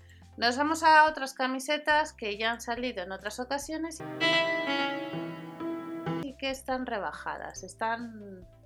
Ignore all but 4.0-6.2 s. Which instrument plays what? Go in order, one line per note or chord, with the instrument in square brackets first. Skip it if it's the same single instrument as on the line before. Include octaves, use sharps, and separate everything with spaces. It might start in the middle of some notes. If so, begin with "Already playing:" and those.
Already playing: [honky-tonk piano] C3 D#3
[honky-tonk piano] D#3 [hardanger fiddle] E4
[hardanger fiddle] C#4 [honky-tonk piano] E4
[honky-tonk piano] E3
E4
E3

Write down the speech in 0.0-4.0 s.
Nos vamos a otras camisetas que ya han salido en otras ocasiones